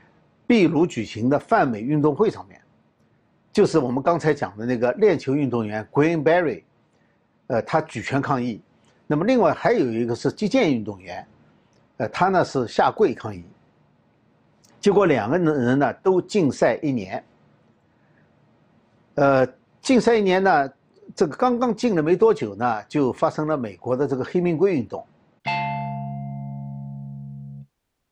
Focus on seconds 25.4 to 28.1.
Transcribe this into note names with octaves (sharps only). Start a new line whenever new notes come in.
C#2 F5 A5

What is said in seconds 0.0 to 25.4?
秘鲁举行的泛美运动会上面，就是我们刚才讲的那个链球运动员 Greenberry，呃，他举拳抗议。那么另外还有一个是击剑运动员，呃，他呢是下跪抗议。结果两个人呢都禁赛一年。呃，禁赛一年呢，这个刚刚禁了没多久呢，就发生了美国的这个黑名贵运动，